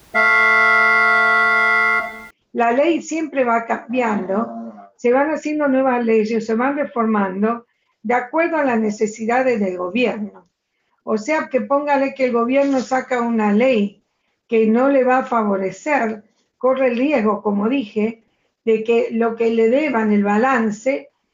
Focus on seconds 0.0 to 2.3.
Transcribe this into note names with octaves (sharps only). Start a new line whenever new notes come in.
A3 E5 F5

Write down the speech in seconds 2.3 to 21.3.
la ley siempre va cambiando, se van haciendo nuevas leyes, se van reformando de acuerdo a las necesidades del gobierno. O sea, que póngale que el gobierno saca una ley que no le va a favorecer, corre el riesgo, como dije, de que lo que le deban, el balance,